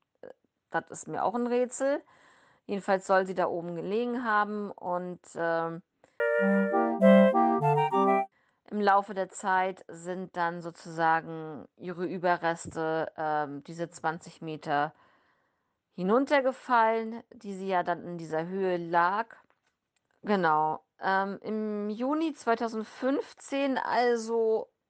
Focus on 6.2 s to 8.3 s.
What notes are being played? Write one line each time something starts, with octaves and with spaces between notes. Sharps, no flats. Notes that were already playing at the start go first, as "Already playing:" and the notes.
Already playing: A#4 D5
G3
A#3 E4 G4
G3 C5 E5
A#3 E4 G4
D3 F5 A5
G5 A#5
G3 C4 G4 A#5 D6
E5 G5